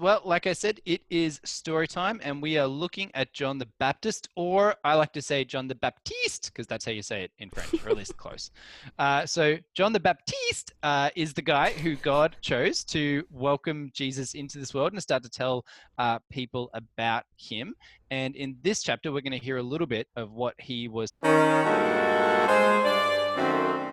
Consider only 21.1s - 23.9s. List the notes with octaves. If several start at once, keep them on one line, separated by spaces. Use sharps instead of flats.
D#3 C#4
G2 A#2 G#3 F#4 A4
G#3 C5
G2 D5
F#2 D#3 A3 C4